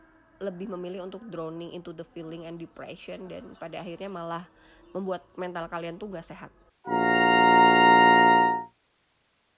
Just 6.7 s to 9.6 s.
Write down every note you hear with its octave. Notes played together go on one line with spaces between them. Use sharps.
A#1 F#4 F5 A#5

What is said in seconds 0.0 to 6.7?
lebih memilih untuk drowning into the feeling and depression dan pada akhirnya malah membuat mental kalian tuh gak sehat.